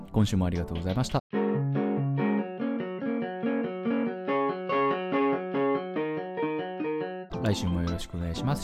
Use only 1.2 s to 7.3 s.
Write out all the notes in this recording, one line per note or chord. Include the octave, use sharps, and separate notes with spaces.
G#3 C#4 F#4 A#4
C#3
G#3 C#4 F#4 A#4
C#3
G#3 C#4 F#4 A#4
F#3
A#3 C#4
F#3
A#3 C#4
F#3
A#3 C#4
F#3
A#3
C#4
F#3
C#4 G#4 C#5
F#3
C#4 G#4 C#5
F#3
C#4 G#4 C#5
F#3
C#4 G#4 C#5
F#3
D#4 A#4
F#3
A#4
D#4
F#3
D#4 A#4
F#3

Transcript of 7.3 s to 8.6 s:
来週もよろしくお願いします。